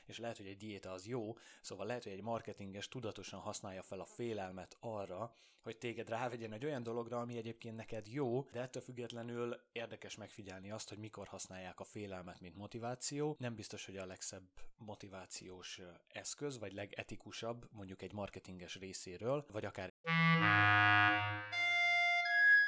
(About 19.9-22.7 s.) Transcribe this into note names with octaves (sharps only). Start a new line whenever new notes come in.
E3
G#2
F5
G#6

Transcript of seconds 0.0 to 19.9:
És lehet, hogy egy diéta az jó, szóval lehet, hogy egy marketinges tudatosan használja fel a félelmet arra, hogy téged rávegyen egy olyan dologra, ami egyébként neked jó, de ettől függetlenül érdekes megfigyelni azt, hogy mikor használják a félelmet, mint motiváció. Nem biztos, hogy a legszebb motivációs eszköz, vagy legetikusabb, mondjuk egy marketinges részéről, vagy akár